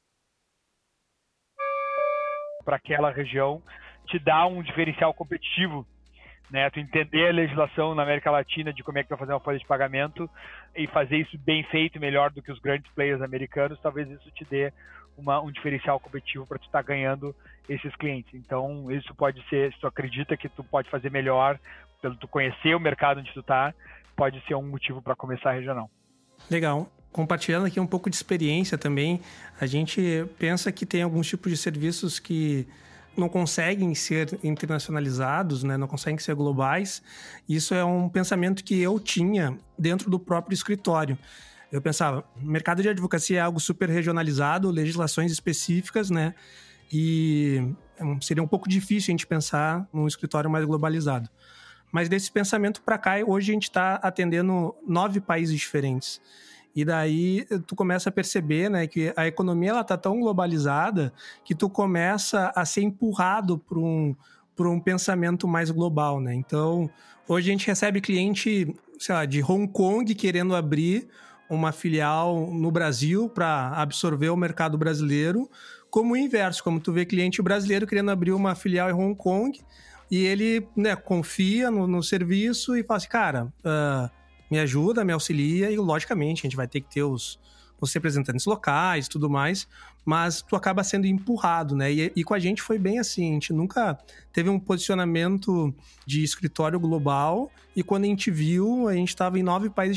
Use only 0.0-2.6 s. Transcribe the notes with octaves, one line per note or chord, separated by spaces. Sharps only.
C#5 D6
D5